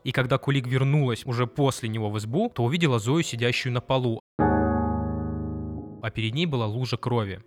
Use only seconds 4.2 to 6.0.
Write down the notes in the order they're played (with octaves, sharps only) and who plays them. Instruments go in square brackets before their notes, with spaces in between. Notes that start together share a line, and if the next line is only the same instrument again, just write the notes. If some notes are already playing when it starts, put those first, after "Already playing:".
[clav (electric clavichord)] D#2 G#2 G#4 C#5 F#5 A5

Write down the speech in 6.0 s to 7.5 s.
а перед ней была лужа крови.